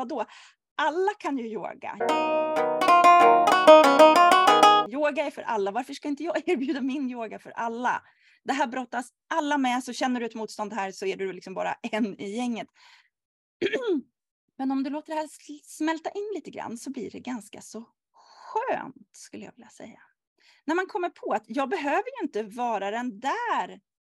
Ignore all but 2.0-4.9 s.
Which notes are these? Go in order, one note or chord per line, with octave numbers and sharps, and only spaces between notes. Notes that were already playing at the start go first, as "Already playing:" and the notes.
Already playing: B2 F#3 A#3
D#4
D#3 F#3 B3
F#4
F4
F4
D#3 F#3 A#3
G#4
F#4
D#4
F3 G#3 B3 C#4
D#4
F4
F#4
D#3 F#3 B3 G#4
G#4